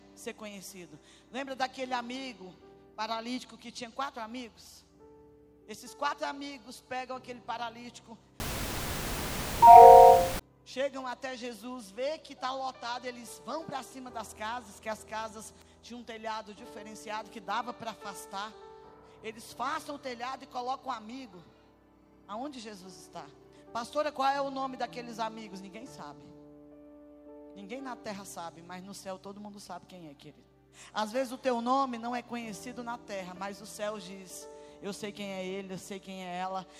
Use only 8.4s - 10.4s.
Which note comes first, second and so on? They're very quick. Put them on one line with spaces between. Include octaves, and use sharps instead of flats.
A#5 F5 F#5 A#4 C5